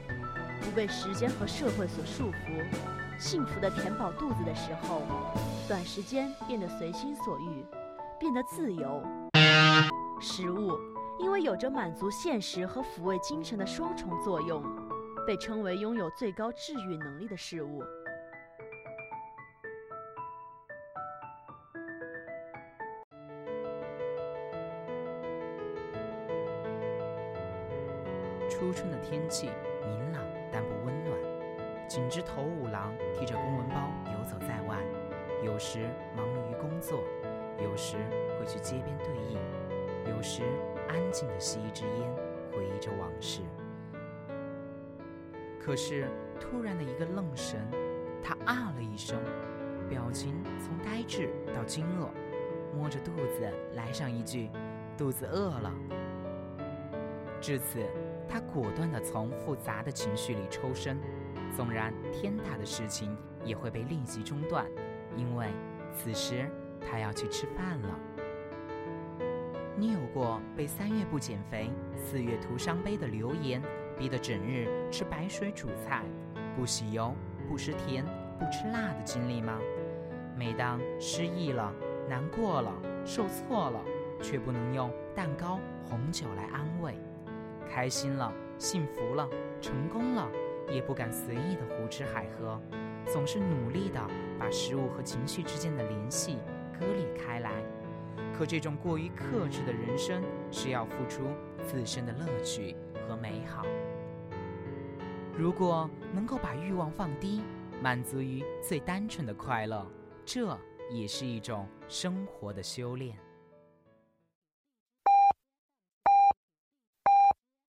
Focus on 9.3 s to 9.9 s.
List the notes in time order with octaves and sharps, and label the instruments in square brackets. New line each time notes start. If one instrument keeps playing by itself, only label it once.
[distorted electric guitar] D#3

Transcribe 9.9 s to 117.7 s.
食物因为有着满足现实和抚慰精神的双重作用，被称为拥有最高治愈能力的事物。气明朗但不温暖，锦织头五郎提着公文包游走在外，有时忙碌于工作，有时会去街边对弈，有时安静地吸一支烟，回忆着往事。可是突然的一个愣神，他啊了一声，表情从呆滞到惊愕，摸着肚子来上一句：“肚子饿了。”至此。他果断地从复杂的情绪里抽身，纵然天大的事情也会被立即中断，因为此时他要去吃饭了。你有过被三月不减肥，四月徒伤悲的流言逼得整日吃白水煮菜，不洗油、不吃甜、不吃辣的经历吗？每当失意了、难过了、受挫了，却不能用蛋糕、红酒来安慰。开心了，幸福了，成功了，也不敢随意的胡吃海喝，总是努力的把食物和情绪之间的联系割裂开来。可这种过于克制的人生，是要付出自身的乐趣和美好。如果能够把欲望放低，满足于最单纯的快乐，这也是一种生活的修炼。